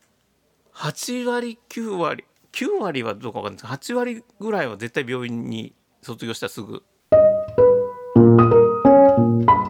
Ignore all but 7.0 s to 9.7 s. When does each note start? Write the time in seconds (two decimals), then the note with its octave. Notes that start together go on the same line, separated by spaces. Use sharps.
7.12 D#5
7.58 B4
8.16 A#2
8.39 D#6
8.51 A#4
8.85 C#4
9.17 A#2
9.48 B5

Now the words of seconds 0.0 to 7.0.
8割9割9割はどうかわかんないですけど8割ぐらいは絶対病院に卒業したらすぐ